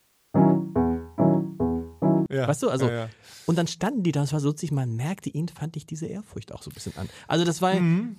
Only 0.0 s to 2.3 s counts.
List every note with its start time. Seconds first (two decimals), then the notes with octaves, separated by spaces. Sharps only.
0.34 D#3 F#3 C#4 E4
0.76 E2
1.18 D#3 F#3 C#4 E4
1.60 E2
2.02 D#3 F#3 C#4 E4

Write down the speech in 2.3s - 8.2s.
Ja. Weißt du? Also, ja, ja. und dann standen die da, das war so lustig, man merkte ihnen, fand ich diese Ehrfurcht auch so ein bisschen an. Also das war, mhm.